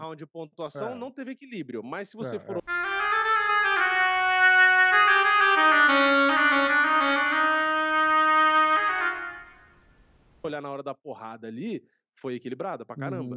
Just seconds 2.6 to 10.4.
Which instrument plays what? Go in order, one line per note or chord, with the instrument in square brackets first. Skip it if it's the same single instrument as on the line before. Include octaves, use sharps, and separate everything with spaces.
[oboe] F4
G4
G#4
A4
A4
G#4
G#4
G4
F4
F#4
G#4
G4
G#4
G4
D#4
D4
C#4
D#4
D4
C#4
D4
D#4
C#4
D4
D#4
G#4
F#4
F4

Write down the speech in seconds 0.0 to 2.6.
round de pontuação, É. não teve equilíbrio. Mas se você É, for é.